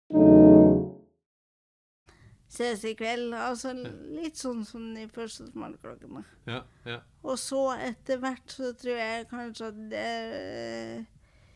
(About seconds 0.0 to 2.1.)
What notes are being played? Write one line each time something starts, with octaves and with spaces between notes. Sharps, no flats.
E2 C#3 F#3 A3 D#4